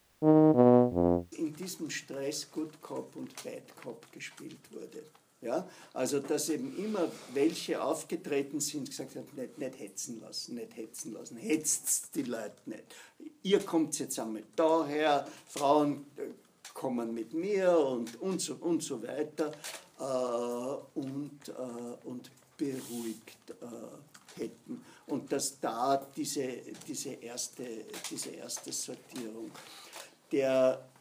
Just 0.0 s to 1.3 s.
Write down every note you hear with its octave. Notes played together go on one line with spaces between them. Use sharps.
D#3
B2
F2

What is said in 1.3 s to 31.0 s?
in diesem Stress Good Cop und Bad Cop gespielt wurde. Ja? Also, dass eben immer welche aufgetreten sind, gesagt haben, nicht, nicht hetzen lassen, nicht hetzen lassen, hetzt die Leute nicht. Ihr kommt jetzt einmal daher, Frauen äh, kommen mit mir und, und, so, und so weiter äh, und, äh, und beruhigt äh, hätten. Und dass da diese, diese, erste, diese erste Sortierung, der